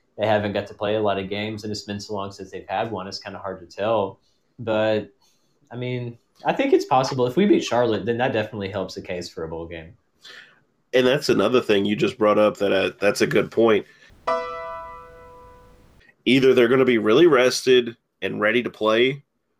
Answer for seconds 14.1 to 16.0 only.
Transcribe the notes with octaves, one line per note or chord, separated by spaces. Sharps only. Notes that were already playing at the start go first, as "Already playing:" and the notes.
B4 E5 D6